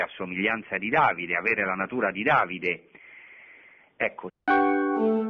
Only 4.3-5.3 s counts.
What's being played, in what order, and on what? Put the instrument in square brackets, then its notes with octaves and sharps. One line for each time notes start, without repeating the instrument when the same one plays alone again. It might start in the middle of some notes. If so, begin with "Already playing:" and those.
[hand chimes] D4 G4 B4 [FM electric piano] F#5 G5 C#6
[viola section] A3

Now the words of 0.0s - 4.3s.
a somiglianza di Davide, avere la natura di Davide. Ecco,